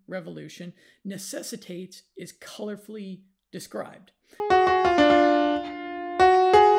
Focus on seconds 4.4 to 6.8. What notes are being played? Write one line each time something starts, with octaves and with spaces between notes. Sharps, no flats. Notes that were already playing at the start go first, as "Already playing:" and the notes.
Already playing: G#4
F#4
F#4
F4
D4
F4
F#4
G#4